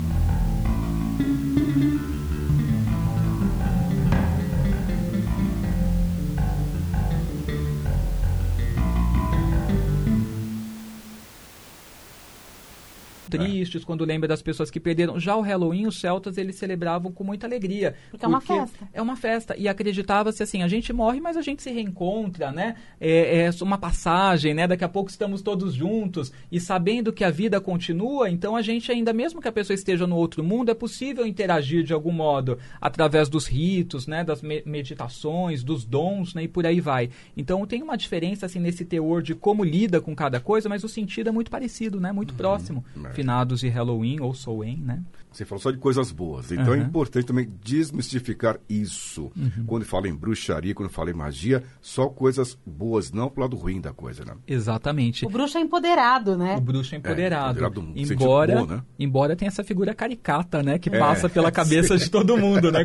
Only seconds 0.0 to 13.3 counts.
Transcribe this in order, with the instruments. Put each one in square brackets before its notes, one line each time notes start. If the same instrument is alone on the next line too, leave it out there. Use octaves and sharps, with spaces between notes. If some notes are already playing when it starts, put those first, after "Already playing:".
Already playing: [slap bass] E2 A#3
E1
E1
A2
A1
A1
A1
C#3 C#4
D2
C#3 D4
C#4
D2
D4
D2
D2
D2
D3
A#3
A2 A3
A1
E3
A2
E3
A1
E1 G3
E1
F3
C#3
G3
E1
F3
E2 G3
C#3
F3
F1
G3
F1
A2 F3
A2
G3
A1
G3
A1
F1 F3
F1
F1
D3
G1
D3
F2
G1
D2 E3
D3
D2 D3
D2
F1
F2
F1
F2
A#2
A#1
A#1
A#1
G1 E3
G1
G1 G3
D3
A2 A3
A2